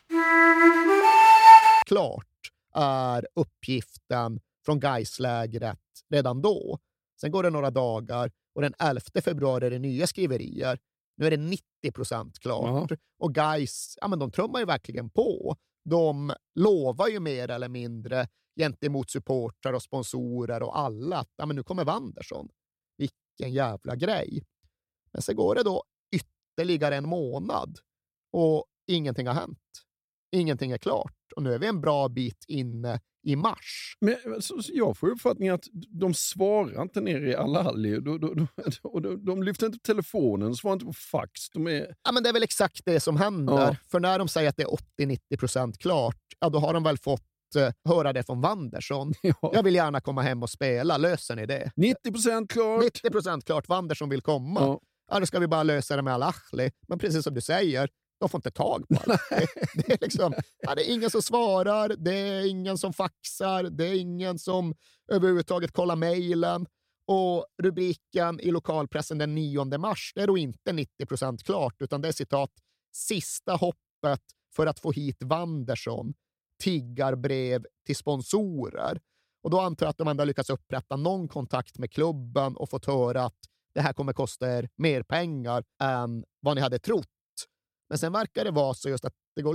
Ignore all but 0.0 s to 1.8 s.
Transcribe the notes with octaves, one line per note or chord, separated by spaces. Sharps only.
E4
E4
G4
A5
A5